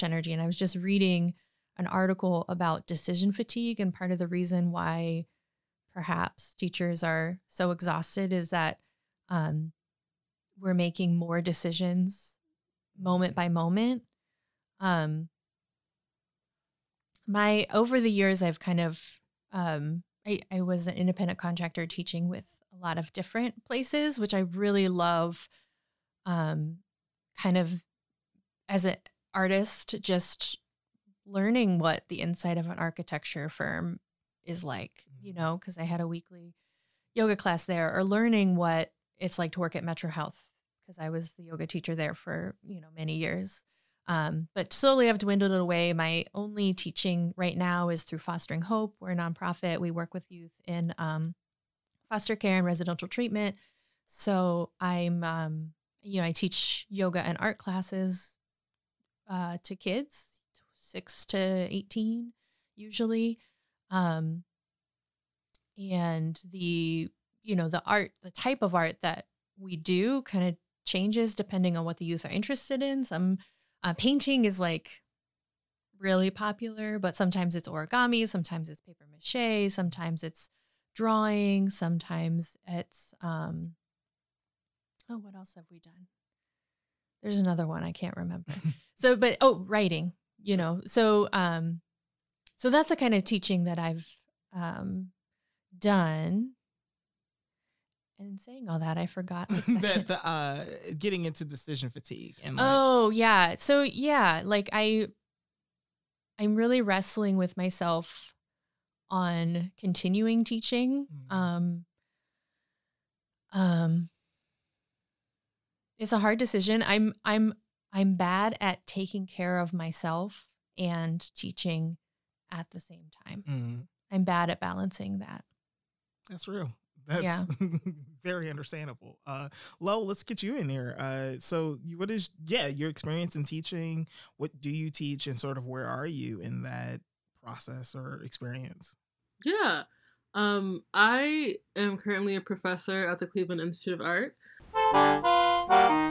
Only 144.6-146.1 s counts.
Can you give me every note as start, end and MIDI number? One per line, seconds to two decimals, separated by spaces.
144.75 144.92 69
144.75 144.92 72
144.94 145.14 50
144.94 145.14 55
144.94 145.14 80
145.24 145.60 65
145.24 145.60 71
145.24 145.60 84
145.70 145.89 55
145.70 145.89 58
145.70 145.89 66
145.89 146.08 51
145.89 146.08 63